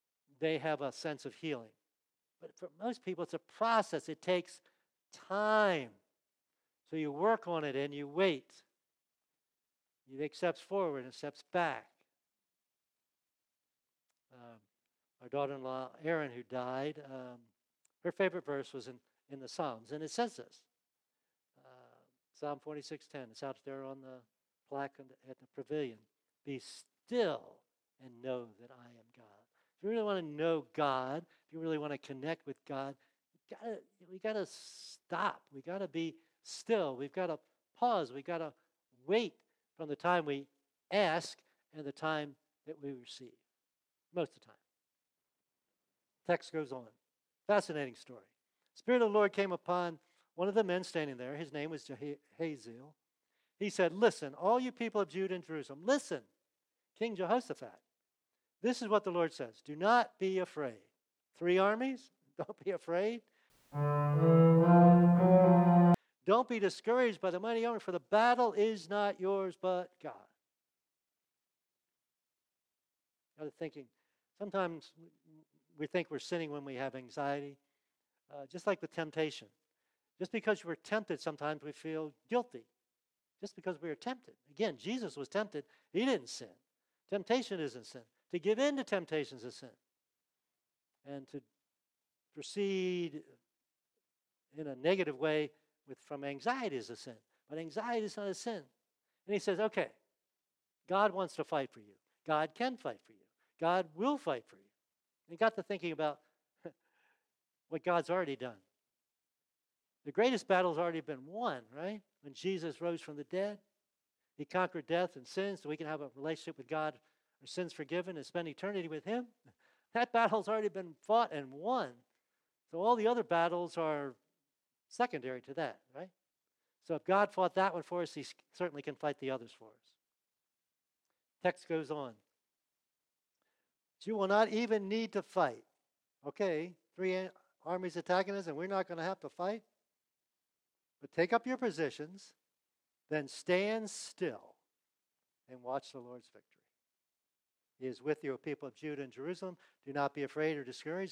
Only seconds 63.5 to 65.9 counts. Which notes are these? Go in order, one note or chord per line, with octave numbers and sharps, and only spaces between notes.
D3
E3
F3
F#3
F3